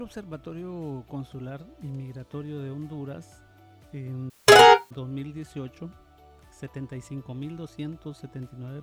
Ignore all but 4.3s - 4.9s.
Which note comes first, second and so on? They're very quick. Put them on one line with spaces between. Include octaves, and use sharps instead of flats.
G#4 E5 F#5 A#4